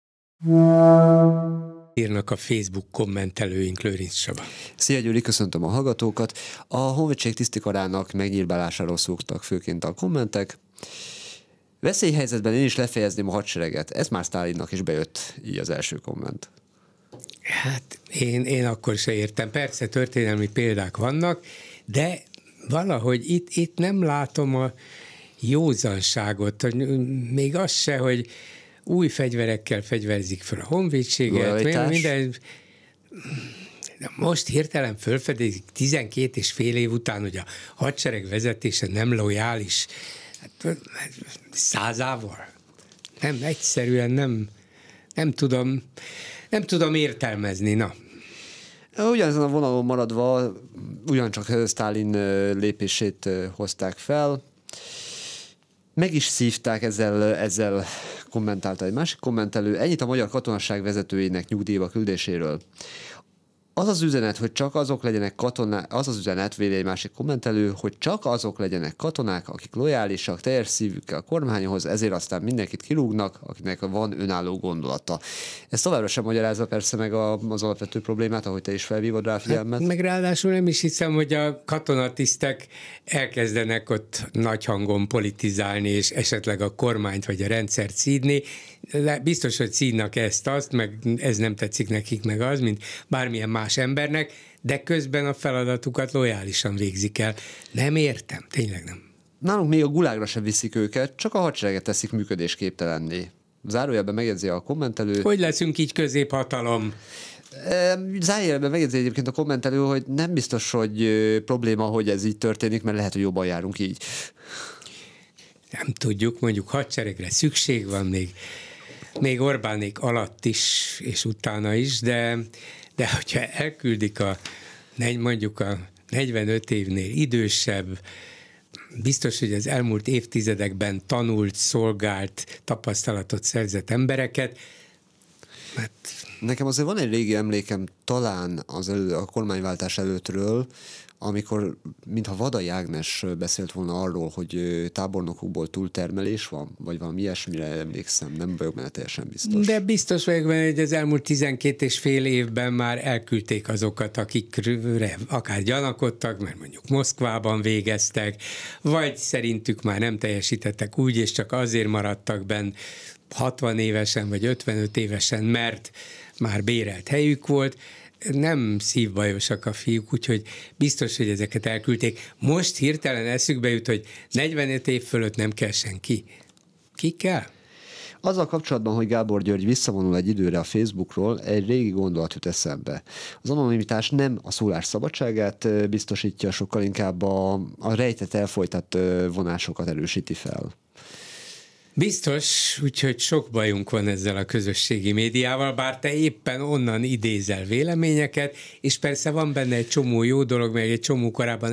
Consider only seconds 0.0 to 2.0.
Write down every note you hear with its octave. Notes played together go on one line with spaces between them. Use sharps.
E3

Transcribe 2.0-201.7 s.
írnak a Facebook kommentelőink, Lőrinc Saba? Szia Gyuri, köszöntöm a hallgatókat. A honvédség tisztikarának megnyírbálásáról szoktak főként a kommentek. Veszélyhelyzetben én is lefejezném a hadsereget. Ez már Stálinnak is bejött, így az első komment. Hát én, én akkor se értem. Persze történelmi példák vannak, de valahogy itt, itt nem látom a józanságot, hogy még az se, hogy új fegyverekkel fegyverzik fel a honvédséget, minden, most hirtelen fölfedezik 12 és fél év után, hogy a hadsereg vezetése nem lojális, hát, százával. Nem, egyszerűen nem, nem tudom, nem tudom értelmezni, na. Ugyanezen a vonalon maradva, ugyancsak Stalin lépését hozták fel, meg is szívták ezzel, ezzel kommentálta egy másik kommentelő, ennyit a magyar katonasság vezetőinek nyugdíjba küldéséről az az üzenet, hogy csak azok legyenek katonák, az az üzenet, véli egy másik kommentelő, hogy csak azok legyenek katonák, akik lojálisak, teljes szívükkel a kormányhoz, ezért aztán mindenkit kilúgnak, akinek van önálló gondolata. Ez továbbra sem magyarázza persze meg a, az alapvető problémát, ahogy te is felvívod rá figyelmet. Hát, meg ráadásul nem is hiszem, hogy a katonatisztek elkezdenek ott nagy hangon politizálni, és esetleg a kormányt vagy a rendszert szídni. Biztos, hogy szídnak ezt, azt, meg ez nem tetszik nekik, meg az, mint bármilyen más más embernek, de közben a feladatukat lojálisan végzik el. Nem értem, tényleg nem. Nálunk még a gulágra sem viszik őket, csak a hadsereget teszik működésképtelenné. Zárójelben megjegyzi a kommentelő. Hogy leszünk így középhatalom? Zárójelben megjegyzi egyébként a kommentelő, hogy nem biztos, hogy probléma, hogy ez így történik, mert lehet, hogy jobban járunk így. Nem tudjuk, mondjuk hadseregre szükség van még, még Orbánék alatt is, és utána is, de de hogyha elküldik a mondjuk a 45 évnél idősebb, biztos, hogy az elmúlt évtizedekben tanult, szolgált, tapasztalatot szerzett embereket, Hát... Nekem azért van egy régi emlékem talán az elő, a kormányváltás előttről, amikor mintha Vadai Ágnes beszélt volna arról, hogy tábornokokból túltermelés van, vagy valami ilyesmire emlékszem, nem vagyok benne teljesen biztos. De biztos vagyok benne, hogy az elmúlt 12 és fél évben már elküldték azokat, akikre akár gyanakodtak, mert mondjuk Moszkvában végeztek, vagy szerintük már nem teljesítettek úgy, és csak azért maradtak benn 60 évesen vagy 55 évesen, mert már bérelt helyük volt, nem szívbajosak a fiúk, úgyhogy biztos, hogy ezeket elküldték. Most hirtelen eszükbe jut, hogy 45 év fölött nem kell senki. Ki kell? Azzal kapcsolatban, hogy Gábor György visszavonul egy időre a Facebookról, egy régi gondolat jut eszembe. Az anonimitás nem a szólás szabadságát biztosítja, sokkal inkább a, a rejtett elfolytat vonásokat erősíti fel. Biztos, úgyhogy sok bajunk van ezzel a közösségi médiával, bár te éppen onnan idézel véleményeket, és persze van benne egy csomó jó dolog, meg egy csomó korábban